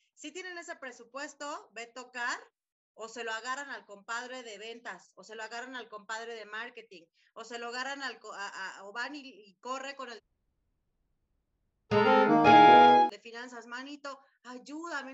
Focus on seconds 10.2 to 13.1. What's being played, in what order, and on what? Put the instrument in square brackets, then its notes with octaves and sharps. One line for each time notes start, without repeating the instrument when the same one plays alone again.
[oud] G#3 [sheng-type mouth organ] A4 A#5
[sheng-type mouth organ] C4 A4 A#4
[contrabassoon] D#3 [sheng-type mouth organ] A#3
[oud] E4 G#4 D#5 [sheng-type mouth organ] A#4 F5 [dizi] G#5
[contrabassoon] B2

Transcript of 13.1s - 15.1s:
de finanzas, manito, ayúdame,